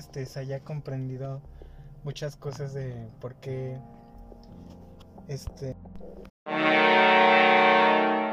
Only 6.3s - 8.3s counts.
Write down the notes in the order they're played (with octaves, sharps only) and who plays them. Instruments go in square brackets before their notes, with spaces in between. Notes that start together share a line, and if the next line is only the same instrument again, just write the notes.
[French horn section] D#3 F#3 A3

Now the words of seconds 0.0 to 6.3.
este se haya comprendido muchas cosas de por qué este